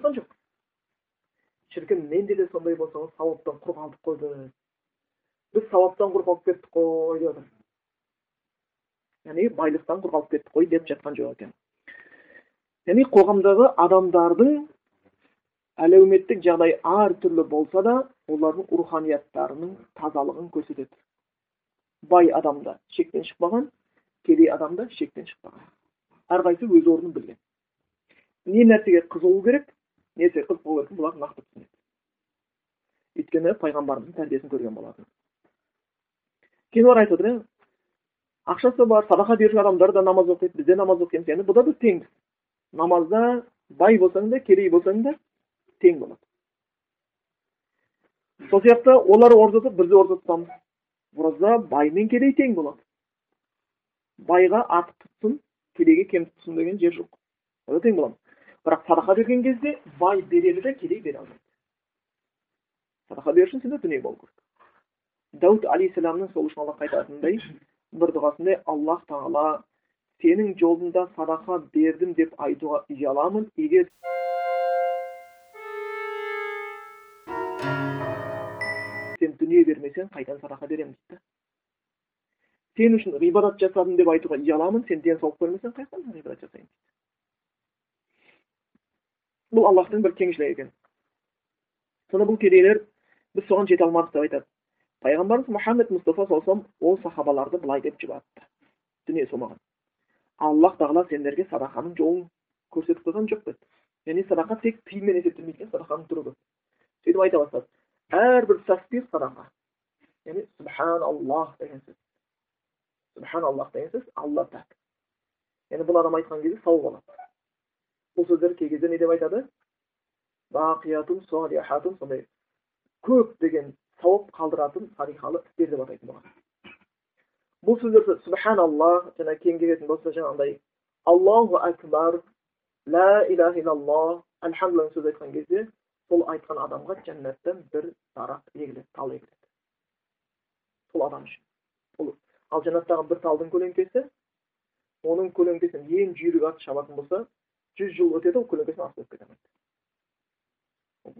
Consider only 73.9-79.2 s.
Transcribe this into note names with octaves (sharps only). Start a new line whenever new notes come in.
C5 F5
G#4 A4
E4 F#4 A#4
G#2 C#3 D#5
A#1
G#3 B6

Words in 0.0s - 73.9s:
жатқан жоқ? Шіркін менде де сондай болса сауаптан құр қалдық қой біз. Біз сауаптан құр қалып кеттік қой деп жатыр яғни байлықтан құр қалып кеттік қой деп жатқан жоқ екен. Яғни қоғамдағы адамдардың әлеуметтік жағдай әртүрлі болса да олардың руханияттарының тазалығын көрсетеді. Бай адамда шектен шықпаған кедей адам да шектен шықпаған. Әрқайсысы өз орнын білген. Не нәрсеге қызығу керек не нәрсеге қызықпау керек бұлар нақты түсінеді. Өйткені пайғамбарымыздың тәрбиесін көрген болатын. Кейін олар айтып отыр ақшасы бар садақа беруші адамдар да намаз оқиды біз де намаз оқимыз яғни бұда біз теңбіз. Намазда бай болсаң да кедей болсаң да тең болады сол сияқты олар ораза тұтып біз де ораза тұтамыз ораза бай мен кедей тең болады байға артық тұтсын кедейге кем тұтсын деген жер жоқ ода тең боламыз бірақ садақа берген кезде бай береді де кедей бере алмайды садақа беру үшін сенде дүние болу керек дәуд алейхисаламның сол үшін алла айтатындай бір дұғасында аллах тағала сенің жолында садақа бердім деп айтуға ұяламын егер